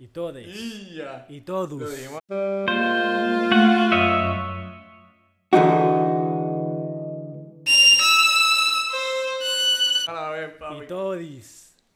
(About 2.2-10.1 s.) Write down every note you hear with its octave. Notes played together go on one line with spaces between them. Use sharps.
G3
G#3 A#3 F4 C5
A3 F#4 F#5
F#2 C#5 D#5 E5
D3 E3 G#3 D#4 F#4
F7
E6
C5
F#6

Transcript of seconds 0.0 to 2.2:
Y todes. Y todos. Lo dijimos